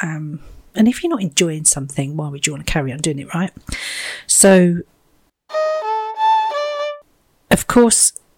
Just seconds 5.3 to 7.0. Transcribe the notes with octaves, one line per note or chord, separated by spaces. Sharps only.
D#5
A4
A5
D5